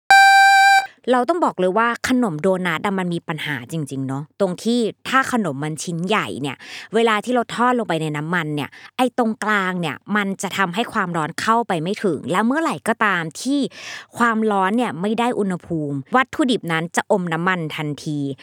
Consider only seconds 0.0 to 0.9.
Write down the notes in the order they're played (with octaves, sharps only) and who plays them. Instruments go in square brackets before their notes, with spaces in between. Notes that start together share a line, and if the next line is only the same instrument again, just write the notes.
[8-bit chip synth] G5